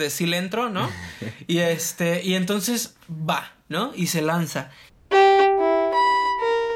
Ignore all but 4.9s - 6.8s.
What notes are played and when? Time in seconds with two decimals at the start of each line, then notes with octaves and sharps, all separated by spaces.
5.12 G4
5.59 E4
5.94 B5
6.40 A#4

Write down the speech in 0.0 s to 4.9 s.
de sí le entro, ¿no? y este, y entonces va, ¿no? Y se lanza.